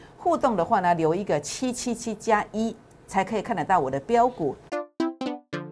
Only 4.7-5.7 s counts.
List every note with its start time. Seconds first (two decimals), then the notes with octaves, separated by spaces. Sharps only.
4.72 D4 F4
5.00 C4 E4
5.21 C4
5.26 B3 D4
5.53 D3 F3